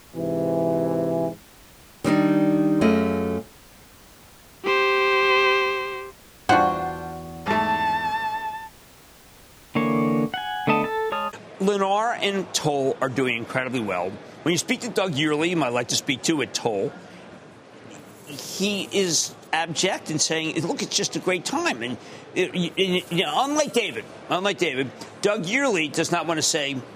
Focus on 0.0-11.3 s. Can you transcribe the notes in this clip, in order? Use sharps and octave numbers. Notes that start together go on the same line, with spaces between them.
G#2 C3 E3
D#3 G3 D4 D#4
F#2 A3 F4 G#4 D#5
G4 C5
E2 D4 F4 F#4 C5
G#2 A3 A5
D3 E3 A#3 C#5
F#5 G#5
D3 A3 B3 D#5 A5
A4 A5
G#3 C#5 A5 D#6 F6